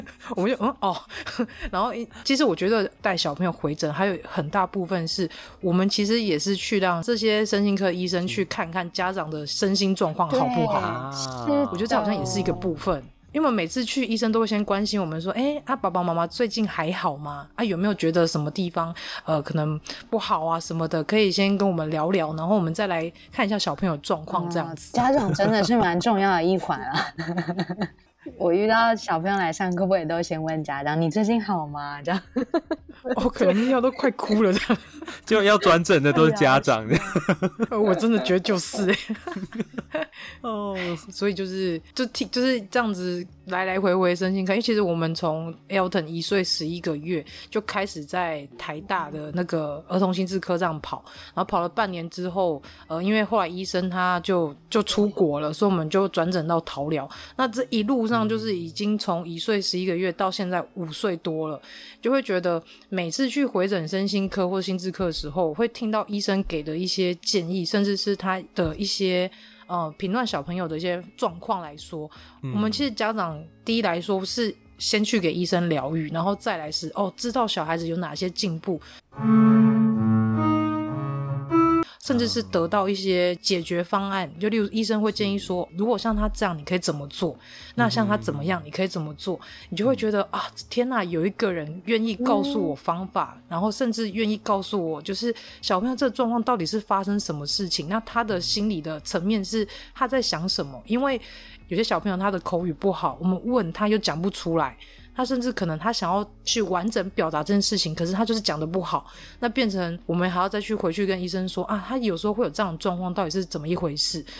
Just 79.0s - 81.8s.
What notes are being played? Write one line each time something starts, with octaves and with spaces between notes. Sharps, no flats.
C#3 A3
A2
D#4
C#3
E4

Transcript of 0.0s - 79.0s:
我们就嗯哦，然后其实我觉得带小朋友回诊还有很大部分是我们其实也是去让这些身心科医生去看看家长的身心状况好不好，我觉得这好像也是一个部分。因为我每次去，医生都会先关心我们说：“哎，啊，爸爸妈妈最近还好吗？啊，有没有觉得什么地方呃可能不好啊什么的？可以先跟我们聊聊，然后我们再来看一下小朋友状况这样子。”家长真的是蛮重要的一环啊。我遇到小朋友来上课，我也都先问家长：“你最近好吗？”这样，我可能要都快哭了这样。就要转诊的都是家长，我真的觉得就是哦，所以就是就听就是这样子来来回回身心科，因为其实我们从 Elton 一岁十一个月就开始在台大的那个儿童心智科这样跑，然后跑了半年之后，呃，因为后来医生他就就出国了，所以我们就转诊到桃疗。那这一路上就是已经从一岁十一个月到现在五岁多了，就会觉得每次去回诊身心科或心智科的时候，会听到医生给的一些建议，甚至是他的一些。呃，评断小朋友的一些状况来说，嗯，我们其实家长第一来说是先去给医生疗愈，然后再来是哦，知道小孩子有哪些进步，